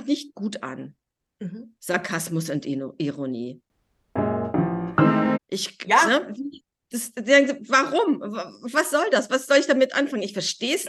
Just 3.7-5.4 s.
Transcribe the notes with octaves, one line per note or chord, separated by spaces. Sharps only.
F#2 A#2 G#3
A1 F3
D#3 E3 G#3 A3 C4 D#4 C5 E6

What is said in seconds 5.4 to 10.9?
Ich, ja. Ne, das, warum? Was soll das? Was soll ich damit anfangen? Ich verstehe es